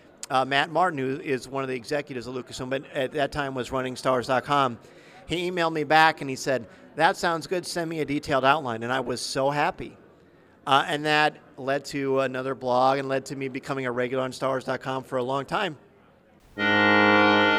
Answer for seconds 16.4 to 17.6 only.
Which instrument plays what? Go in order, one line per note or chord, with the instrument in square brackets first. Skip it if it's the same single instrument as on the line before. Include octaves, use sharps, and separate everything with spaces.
[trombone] G#2 [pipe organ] D4 A#4 D#5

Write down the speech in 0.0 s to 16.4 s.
uh, Matt Martin, who is one of the executives of Lucasfilm, but at that time was running StarWars.com, he emailed me back and he said, That sounds good, send me a detailed outline. And I was so happy. Uh, and that led to another blog and led to me becoming a regular on StarWars.com for a long time.